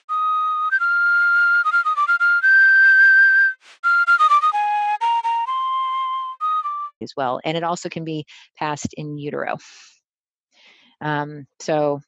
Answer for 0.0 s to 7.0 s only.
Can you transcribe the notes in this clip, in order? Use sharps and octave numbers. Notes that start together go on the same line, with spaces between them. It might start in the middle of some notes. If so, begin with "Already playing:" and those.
D#6
G6
F6
D#6
F6
D#6
D6
F6
F6
G6
F6
F6
D#6
D6
D#6
G#5
A#5
A#5
C6
D#6
D6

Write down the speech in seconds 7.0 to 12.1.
as well, and it also can be passed in utero. Um, so